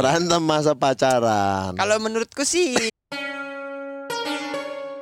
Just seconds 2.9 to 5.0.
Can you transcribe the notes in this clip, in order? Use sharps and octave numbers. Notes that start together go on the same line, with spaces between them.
C#4
A#4
C#4 D4
C#5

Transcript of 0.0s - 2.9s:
Berantem masa pacaran. Kalau menurutku sih